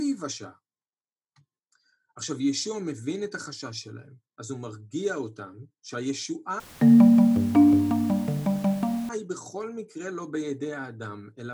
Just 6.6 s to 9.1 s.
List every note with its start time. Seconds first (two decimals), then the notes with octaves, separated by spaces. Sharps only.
6.81 D3 A#3
7.00 G3
7.18 G3
7.36 G2
7.55 A#3 D4
7.73 G2
7.91 A#3
8.10 G3
8.28 D3
8.46 G3
8.64 G3
8.83 A#3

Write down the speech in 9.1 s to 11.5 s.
היא בכל מקרה לא בידי האדם, אלא